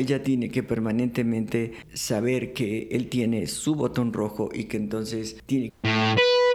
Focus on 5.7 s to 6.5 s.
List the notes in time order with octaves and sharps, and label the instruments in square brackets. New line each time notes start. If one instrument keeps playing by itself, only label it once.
[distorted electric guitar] A2
B4